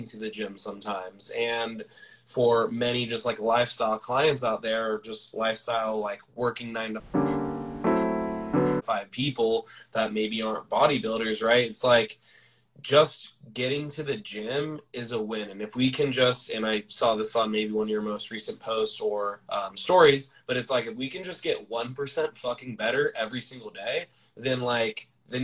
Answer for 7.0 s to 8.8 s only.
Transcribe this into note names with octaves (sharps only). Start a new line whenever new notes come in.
D3 G3 A#3 C#4
F#3 A3 C4 E4
D3 F#3 B3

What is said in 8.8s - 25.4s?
five people that maybe aren't bodybuilders right it's like just getting to the gym is a win and if we can just and i saw this on maybe one of your most recent posts or um, stories but it's like if we can just get 1% fucking better every single day then like then